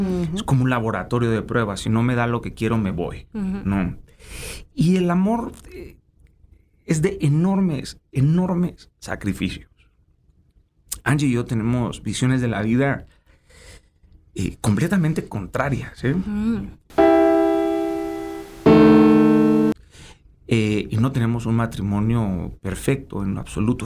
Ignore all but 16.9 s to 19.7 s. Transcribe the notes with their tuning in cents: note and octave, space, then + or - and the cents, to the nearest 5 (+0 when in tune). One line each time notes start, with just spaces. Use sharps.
E4 +0 G4 +25
D#3 -25 A3 +0